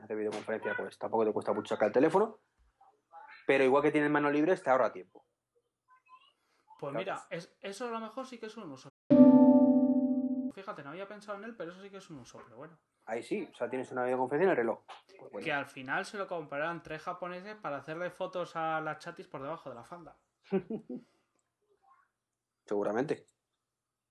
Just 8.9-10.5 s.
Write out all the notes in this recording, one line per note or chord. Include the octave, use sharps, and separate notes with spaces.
B3 C4 D4 D5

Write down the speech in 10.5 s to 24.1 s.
Fíjate, no había pensado en él, pero eso sí que es un uso. Pero bueno. Ahí sí, o sea, tienes una videoconferencia en el reloj. Pues bueno, Que al final se lo compraran tres japoneses para hacerle fotos a las chatis por debajo de la falda. seguramente.